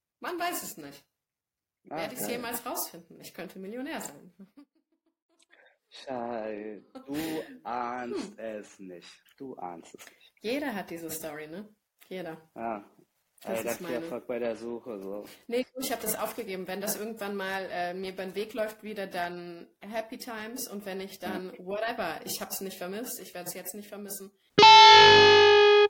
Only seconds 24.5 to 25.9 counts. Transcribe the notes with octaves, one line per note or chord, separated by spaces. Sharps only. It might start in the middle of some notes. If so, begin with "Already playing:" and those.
G#4 A5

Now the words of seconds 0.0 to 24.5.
Man weiß es nicht. Werde ich es jemals rausfinden? Ich könnte Millionär sein. Scheiße, du ahnst hm. es nicht. Du ahnst es nicht. Jeder hat diese Story, ne? Jeder. Ja. Das Ey, ist meine... Erfolg bei der Suche. So. Nee, ich habe das aufgegeben. Wenn das irgendwann mal äh, mir beim Weg läuft wieder, dann Happy Times und wenn ich dann whatever. Ich habe es nicht vermisst. Ich werde es jetzt nicht vermissen.